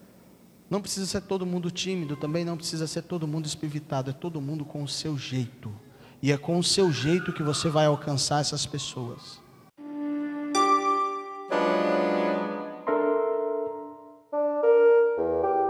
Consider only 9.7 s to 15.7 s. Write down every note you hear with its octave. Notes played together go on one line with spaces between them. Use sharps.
D4
G4 D6
F3 F#3 G#3 B3 C#4 D4
D4 A4 A#4 E5 A#5 C6
D4
A#4
E2
G4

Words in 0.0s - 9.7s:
Não precisa ser todo mundo tímido, também não precisa ser todo mundo espivitado, é todo mundo com o seu jeito. E é com o seu jeito que você vai alcançar essas pessoas.